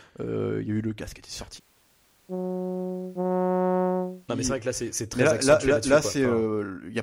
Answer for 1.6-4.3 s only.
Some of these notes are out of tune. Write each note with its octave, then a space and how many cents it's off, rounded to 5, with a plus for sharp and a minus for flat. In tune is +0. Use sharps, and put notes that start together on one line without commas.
F#3 -15
F#3 -20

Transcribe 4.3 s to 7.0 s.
Non mais c'est vrai que là c'est très là, là, c'est, euh, il y a